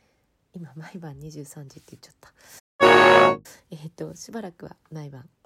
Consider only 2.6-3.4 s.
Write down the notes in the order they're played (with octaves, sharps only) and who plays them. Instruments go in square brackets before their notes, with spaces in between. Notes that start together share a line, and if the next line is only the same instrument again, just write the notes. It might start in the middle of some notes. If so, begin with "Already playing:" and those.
[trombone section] G#1 A#2 [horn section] F#4 A#4 C#5